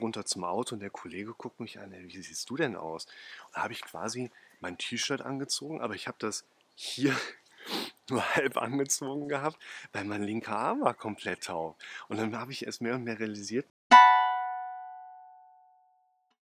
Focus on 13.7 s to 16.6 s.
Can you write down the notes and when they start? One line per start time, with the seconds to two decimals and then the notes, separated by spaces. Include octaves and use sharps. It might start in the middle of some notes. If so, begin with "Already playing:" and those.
13.91 F#5 A5 B5